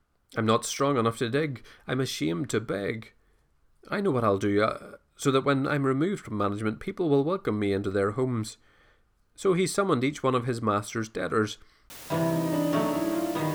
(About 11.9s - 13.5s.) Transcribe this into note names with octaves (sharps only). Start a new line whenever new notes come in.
C3 E3 G3 E4
D#4
D#4
D4
F#3 A3 C#4 D#4
E4
F4
D#3 G3 B3